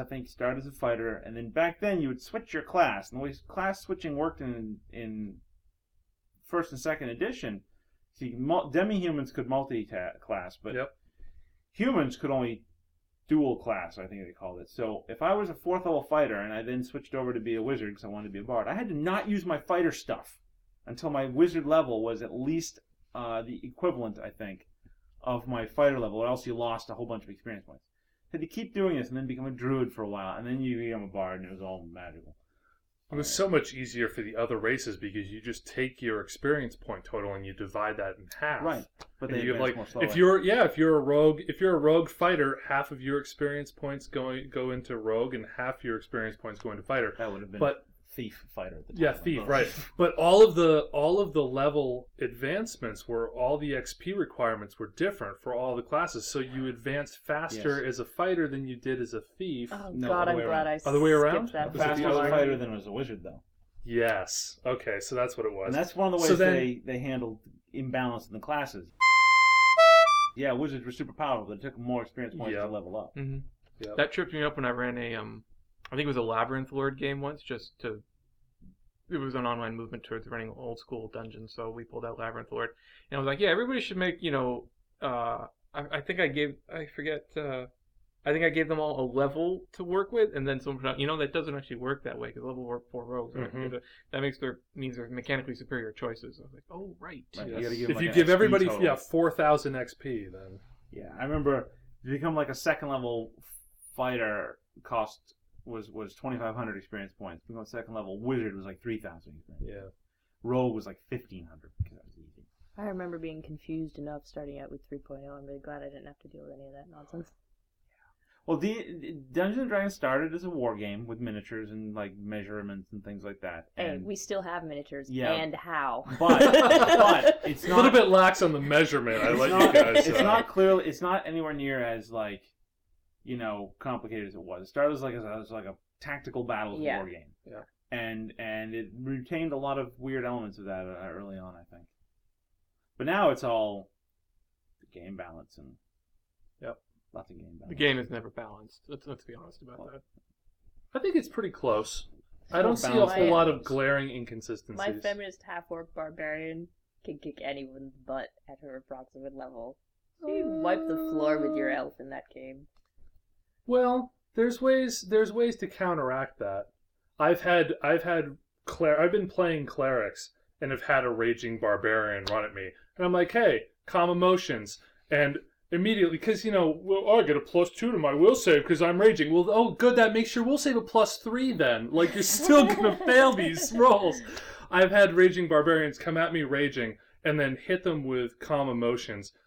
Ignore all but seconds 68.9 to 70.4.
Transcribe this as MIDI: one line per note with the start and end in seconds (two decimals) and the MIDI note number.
69.01 69.73 84
69.78 70.03 76
70.06 70.25 86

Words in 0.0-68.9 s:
I think start as a fighter, and then back then you would switch your class. And the way class switching worked in in first and second edition, see, mul- demi-humans could multi-class, but Yep. humans could only dual class. I think they called it. So if I was a fourth level fighter and I then switched over to be a wizard because I wanted to be a bard, I had to not use my fighter stuff until my wizard level was at least uh, the equivalent, I think, of my fighter level, or else you lost a whole bunch of experience points. Had to keep doing this and then become a druid for a while, and then you become a bard, and it was all magical. It was so much easier for the other races because you just take your experience point total and you divide that in half. Right, but And they you like if you're yeah if you're a rogue if you're a rogue fighter half of your experience points going go into rogue and half your experience points go into fighter that would have been but thief fighter at the time. yeah thief right but all of the all of the level advancements were all the xp requirements were different for all the classes so you advanced faster as a fighter than you did as a thief Oh No, God, other I'm way glad around. I Other way around? skipped that. Was it Faster the as a other fighter way? than as a wizard, though. yes okay so that's what it was And that's one of the ways So then- they, they handled imbalance in the classes.